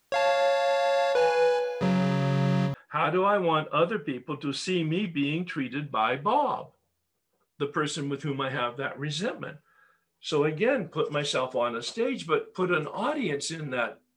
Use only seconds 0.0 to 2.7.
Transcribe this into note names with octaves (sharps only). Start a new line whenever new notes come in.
C#5 F5 A5
B4 G#5
C#3 F#3